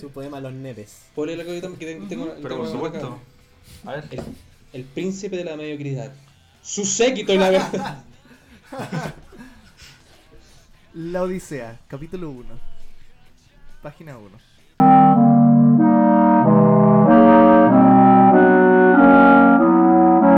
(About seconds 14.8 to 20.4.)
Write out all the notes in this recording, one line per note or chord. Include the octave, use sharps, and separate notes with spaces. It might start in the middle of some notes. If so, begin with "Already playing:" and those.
Already playing: D#3 G3 C4
D3 G3 A#3
G3 A#3 D#4
C3 E3 G#3
F#3 A#3 D#4 G#4
B2 G3 C4 D#4
F#3 B3 D4 F#4
D#3 F#3 A#3 C#4
F#3 B3 E4
F#3 A3 C#4 E4